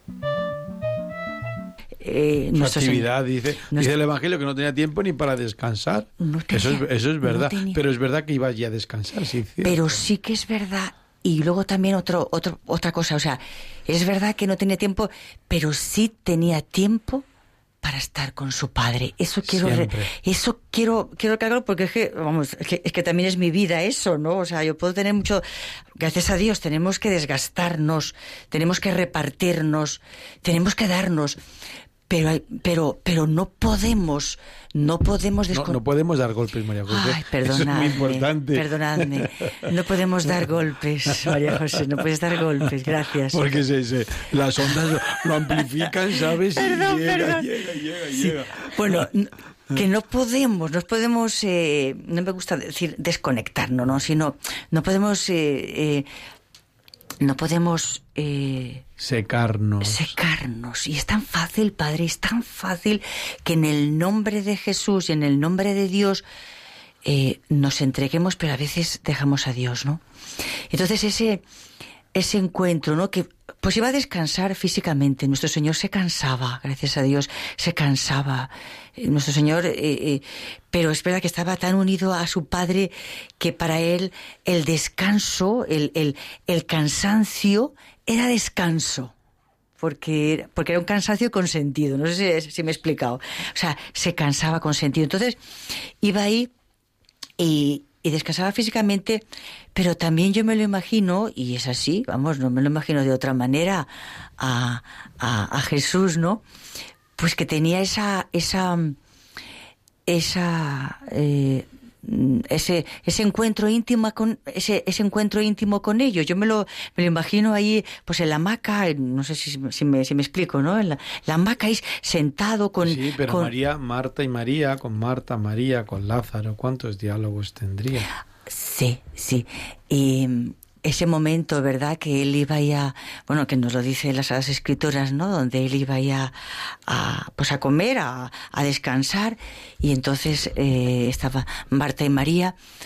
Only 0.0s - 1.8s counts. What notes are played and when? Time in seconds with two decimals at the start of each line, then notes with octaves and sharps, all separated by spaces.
0.08 F#3 B3
0.22 C#3 D5
0.37 F3 A3 C#4
0.52 D3
0.68 F#3 A3
0.82 A#2 D#5
0.96 F3 A#3 D4
1.11 F3 E5
1.27 A3 D4
1.41 A#2
1.56 F#3 A3 C4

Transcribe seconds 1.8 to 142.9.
eh, Su actividad, dice, dice el Evangelio que no tenía tiempo ni para descansar. No tenía- eso, es, eso es verdad, pero es verdad que iba a descansar, sí. Pero sí que es verdad. Y luego también otro, otro, otra cosa, o sea, es verdad que no tenía tiempo, pero sí tenía tiempo para estar con su padre. Eso quiero, Siempre. eso quiero, quiero recalcarlo porque es que, vamos, es que, es que también es mi vida eso, ¿no? O sea, yo puedo tener mucho, gracias a Dios, tenemos que desgastarnos, tenemos que repartirnos, tenemos que darnos, pero, hay- pero, pero no podemos, no podemos no, no podemos dar golpes, María José. Ay, Eso perdonadme. es muy importante. Perdonadme. No podemos dar golpes, María José. No puedes dar golpes. Gracias. Porque se, se- las ondas lo, amplifican, ¿sabes? Y llega, perdón. llega, llega, Sí. llega. Bueno, que no podemos, no podemos, eh, no me gusta decir desconectarnos, ¿no? sino no podemos, eh, eh, no podemos eh, Secarnos. secarnos. Y es tan fácil, Padre, es tan fácil que en el nombre de Jesús y en el nombre de Dios eh, nos entreguemos, pero a veces dejamos a Dios, ¿no? Entonces ese, ese encuentro, ¿no? Que pues iba a descansar físicamente. Nuestro Señor se cansaba, gracias a Dios, se cansaba. Eh, Nuestro Señor, eh, eh, pero es verdad que estaba tan unido a su Padre que para él el descanso, el, el, el cansancio era descanso porque, porque era un cansancio con sentido. No sé si, si me he explicado. O sea, se cansaba con sentido. Entonces, iba ahí y, y descansaba físicamente, pero también yo me lo imagino, y es así, vamos, no me lo imagino de otra manera, a, a, Jesús, ¿no? Pues que tenía esa, esa, esa, eh, ese, ese encuentro íntimo con, ese, ese encuentro íntimo con ellos. Yo me lo, me lo imagino ahí, pues en la hamaca, no sé si, si me, si me explico, ¿no? En la, la hamaca ahí sentado con, Sí, pero con- María, Marta y María, con Marta, María, con Lázaro, ¿cuántos diálogos tendría? Sí, sí. Y mm, ese momento, ¿verdad? Que él iba ya, bueno, que nos lo dice las Escrituras, ¿no? Donde él iba ya a, pues a comer, a, a descansar, y entonces eh, estaba Marta y María.